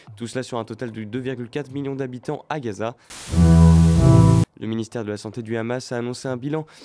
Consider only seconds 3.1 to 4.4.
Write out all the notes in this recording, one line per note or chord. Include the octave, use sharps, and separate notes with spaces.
E2 E3
A1 C3 E3